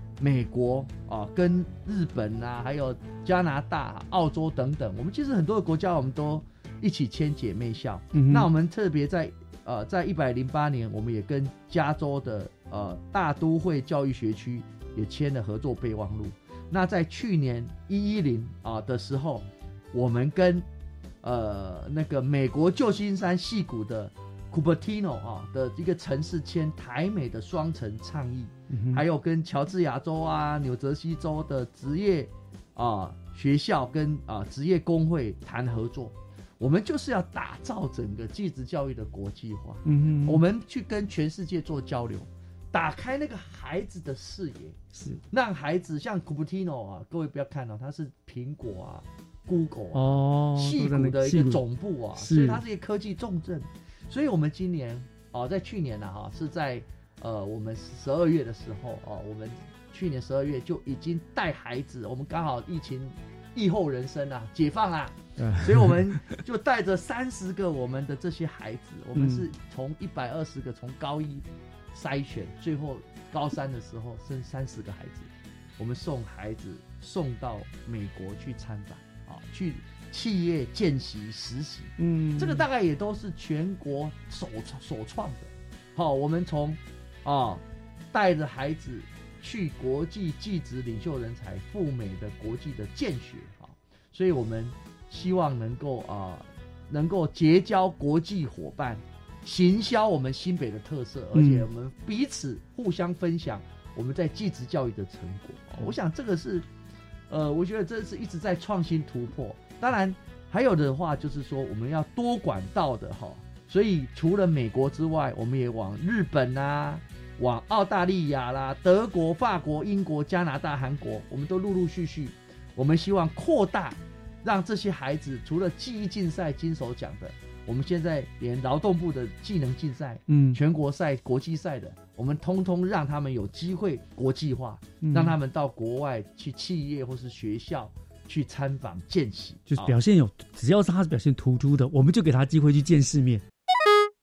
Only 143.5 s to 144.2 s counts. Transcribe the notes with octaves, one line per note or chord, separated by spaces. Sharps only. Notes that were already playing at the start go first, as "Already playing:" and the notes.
F#5
B5
D#5
G#4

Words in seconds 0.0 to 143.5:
美国啊、跟日本啊，还有加拿大、澳洲等等，我们其实很多的国家，我们都一起签姐妹校。嗯，那我们特别在呃，在一百零八年，我们也跟加州的呃大都会教育学区也签了合作备忘录。那在去年一一零啊的时候，我们跟呃那个美国旧金山戏谷的。Cupertino 啊的一个城市签台美的双城倡议，还有跟乔治亚州啊、纽泽西州的职业啊学校跟啊职业工会谈合作，我们就是要打造整个技职教育的国际化。嗯我们去跟全世界做交流，打开那个孩子的视野，是。让孩子像 Cupertino 啊，各位不要看到它是苹果啊、Google 哦，戏谷的一个总部啊，所以它是一个科技重镇。所以，我们今年哦，在去年呢，哈，是在呃，我们十二月的时候哦，我们去年十二月就已经带孩子，我们刚好疫情疫后人生啊，解放啦，所以我们就带着三十个我们的这些孩子，我们是从一百二十个从高一筛选，最后高三的时候生三十个孩子，我们送孩子送到美国去参展啊，去。企业见习实习，嗯，这个大概也都是全国首首创的。好，我们从啊带着孩子去国际技职领袖人才赴美的国际的见学啊，所以我们希望能够啊能够结交国际伙伴，行销我们新北的特色，而且我们彼此互相分享我们在技职教育的成果。我想这个是。呃，我觉得这是一直在创新突破。当然，还有的话就是说，我们要多管道的哈。所以除了美国之外，我们也往日本啊，往澳大利亚啦、德国、法国、英国、加拿大、韩国，我们都陆陆续续。我们希望扩大，让这些孩子除了记忆竞赛金手奖的，我们现在连劳动部的技能竞赛、嗯，全国赛、国际赛的。我们通通让他们有机会国际化，让他们到国外去企业或是学校去参访见习，就是表现有，只要是他是表现突出的，我们就给他机会去见世面。